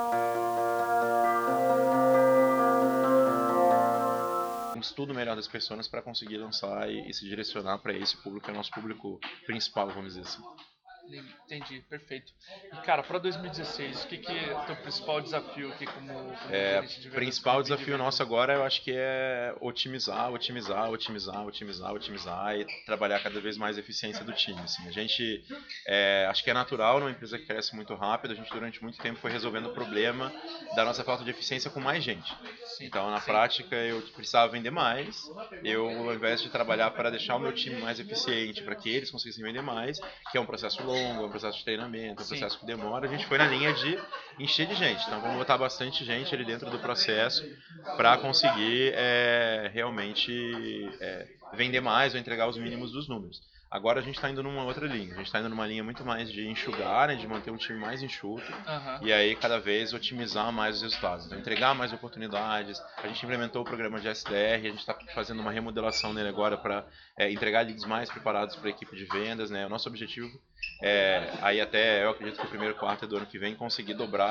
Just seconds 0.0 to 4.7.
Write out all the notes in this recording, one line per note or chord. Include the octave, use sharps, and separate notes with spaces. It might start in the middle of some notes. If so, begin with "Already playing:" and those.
Already playing: A#3
A#2
F4
A#2
A#3
A#2
G4
C3
A#3
C3
G4
C3
A#3
C3
C4
A#2
F3
A#2
C4